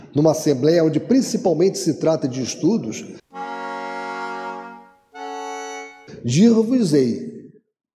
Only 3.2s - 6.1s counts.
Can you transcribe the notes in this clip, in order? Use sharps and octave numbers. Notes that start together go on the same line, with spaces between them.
F#3 A#3 C#4
C#4 A4 F#5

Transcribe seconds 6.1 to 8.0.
dir-vos-ei